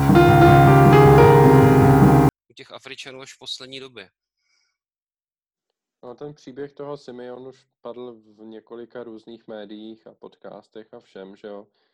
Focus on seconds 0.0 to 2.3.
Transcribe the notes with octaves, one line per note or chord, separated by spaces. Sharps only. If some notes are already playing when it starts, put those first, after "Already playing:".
Already playing: C#2
D#3
F4
C#2
F4
C#2
C#2 G4
D#3
G#4
C#2
A#4
C#2
C3
C#2
C#2
D#3